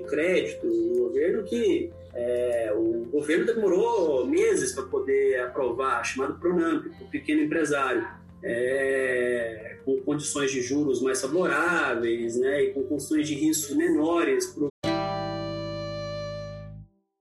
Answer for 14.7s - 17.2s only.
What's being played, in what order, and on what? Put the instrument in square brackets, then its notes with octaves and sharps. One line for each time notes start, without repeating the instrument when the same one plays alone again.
[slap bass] G#1 [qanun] G3 E4 G4 [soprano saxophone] D5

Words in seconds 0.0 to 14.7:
crédito do governo que é, o governo demorou meses para poder aprovar, chamado Pronamp, para o pequeno empresário, é, com condições de juros mais favoráveis né, e com condições de riscos menores para